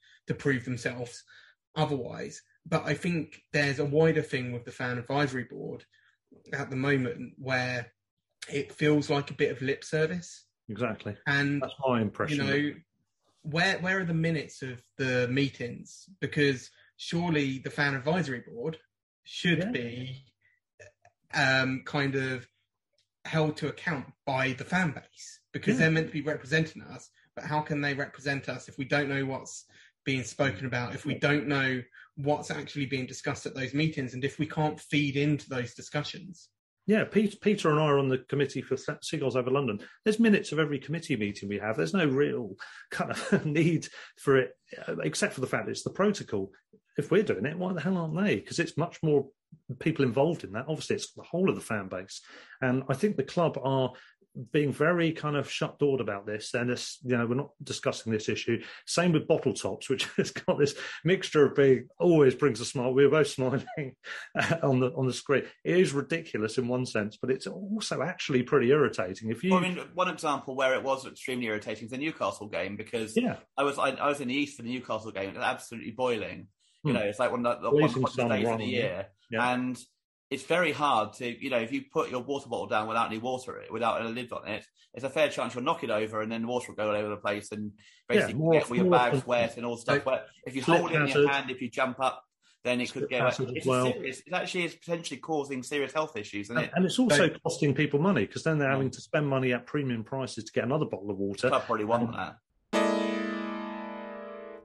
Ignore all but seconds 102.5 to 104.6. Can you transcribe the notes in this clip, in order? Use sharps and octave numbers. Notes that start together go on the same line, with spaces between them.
G#3 A#3 E4 A4 D5 D#5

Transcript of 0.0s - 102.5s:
to prove themselves otherwise. But I think there's a wider thing with the fan advisory board at the moment where it feels like a bit of lip service. Exactly. And That's my impression. you know, where where are the minutes of the meetings? Because surely the fan advisory board should Yeah. be um, kind of held to account by the fan base because Yeah. they're meant to be representing us. But how can they represent us if we don't know what's being spoken about, if we don't know what's actually being discussed at those meetings, and if we can't feed into those discussions? Yeah, Peter, Peter and I are on the committee for Se- Seagulls Over London. There's minutes of every committee meeting we have. There's no real kind of need for it, uh, except for the fact it's the protocol. If we're doing it, why the hell aren't they? Because it's much more people involved in that. Obviously, it's the whole of the fan base, and I think the club are being very kind of shut doored about this. And this, you know, we're not discussing this issue. Same with bottle tops, which has got this mixture of being always brings a smile. We were both smiling on the on the screen. It is ridiculous in one sense, but it's also actually pretty irritating. If you, Well, I mean, one example where it was extremely irritating is the Newcastle game because yeah, I was I, I was in the east for the Newcastle game. It was absolutely boiling. You Hmm. know, it's like one of the, one of the Blazing hottest sun days of the year, yeah. and it's very hard to you know if you put your water bottle down without any water without a lid on it, it's a fair chance you'll knock it over and then the water will go all over the place and basically Yeah, more- get all your bags wet and all stuff Slip- wet. If you hold it in your hand, if you jump up, then it could Slip get wet. It's, well. serious, it actually is potentially causing serious health issues, isn't and, it? and it's also So- costing people money because then they're having to spend money at premium prices to get another bottle of water. Club probably want that.